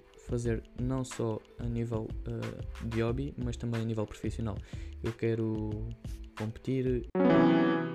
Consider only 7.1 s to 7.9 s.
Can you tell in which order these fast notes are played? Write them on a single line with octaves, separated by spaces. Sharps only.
F#3 C#4 B3 E3 C3